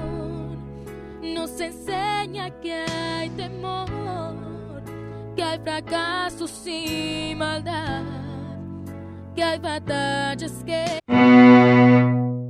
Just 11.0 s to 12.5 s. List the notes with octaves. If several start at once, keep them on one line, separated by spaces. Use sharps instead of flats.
B2 B3